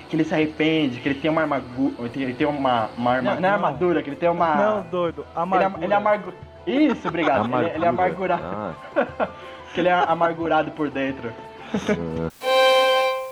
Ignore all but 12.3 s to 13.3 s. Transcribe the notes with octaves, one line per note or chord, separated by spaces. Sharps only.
C5 G5